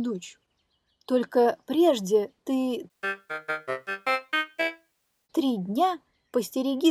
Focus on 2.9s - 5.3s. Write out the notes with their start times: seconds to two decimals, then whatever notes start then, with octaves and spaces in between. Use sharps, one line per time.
3.03 G3
3.30 D#3
3.48 D#3
3.68 C3
3.88 G3
4.07 C4
4.33 D#4
4.59 E4